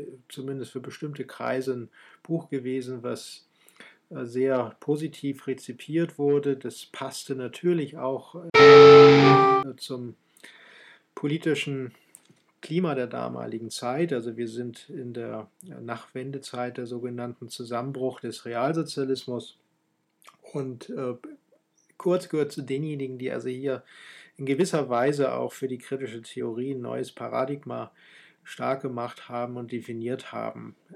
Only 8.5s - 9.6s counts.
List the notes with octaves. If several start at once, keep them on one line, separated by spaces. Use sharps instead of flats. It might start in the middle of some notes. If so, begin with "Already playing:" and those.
C#3 A4 A#4
G4